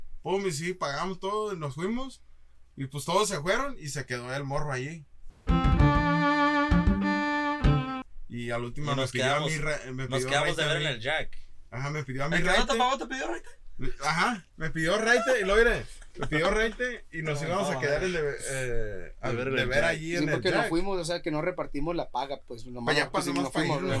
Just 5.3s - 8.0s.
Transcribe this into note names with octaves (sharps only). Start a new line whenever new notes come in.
E3 C4
D3
E3
D3 D4
E3
F3
G3
D4
D3 C4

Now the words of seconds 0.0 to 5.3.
Pum, y sí, pagamos todo, y nos fuimos. Y pues todos se fueron y se quedó el morro allí.